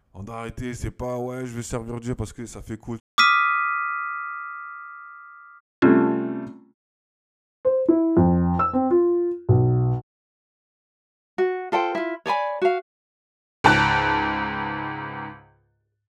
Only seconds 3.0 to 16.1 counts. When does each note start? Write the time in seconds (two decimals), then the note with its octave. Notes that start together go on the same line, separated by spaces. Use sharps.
3.18 D6 D#6 F6 B6 D#7
5.82 C3 G3 A3 C4 C#4 F4
7.65 C5
7.88 E4
8.17 F2
8.59 E6
8.73 C4
8.91 F4
9.49 B1
11.38 F#4
11.72 F4 A4 C5 G5
11.95 E4 F4
12.26 C#5 D5 G#5 B5
12.62 F#4 F5
13.64 C#2 G#2 A5 F#6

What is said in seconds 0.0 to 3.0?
On doit arrêter, c'est pas, ouais, je veux servir Dieu parce que ça fait cool